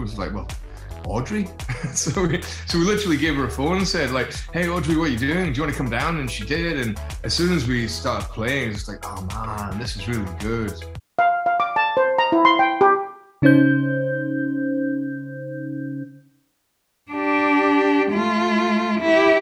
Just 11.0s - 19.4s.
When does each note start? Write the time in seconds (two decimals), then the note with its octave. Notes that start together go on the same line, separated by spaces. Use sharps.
11.19 F5
11.46 F5
11.60 D6
11.76 A5
11.97 C5
12.18 A#5
12.32 E4
12.45 C6
12.59 G5
12.81 G4
13.42 C#3 C#4 D#4 C5 G6
17.12 D4 G4
18.11 A3 F4
19.01 E4 G4